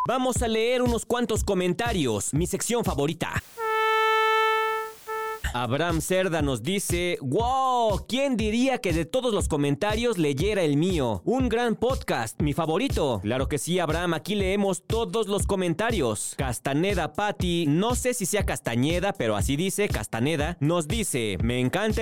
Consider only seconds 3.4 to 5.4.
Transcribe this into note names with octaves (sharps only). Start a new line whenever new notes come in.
A4
A4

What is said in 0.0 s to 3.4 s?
Vamos a leer unos cuantos comentarios, mi sección favorita.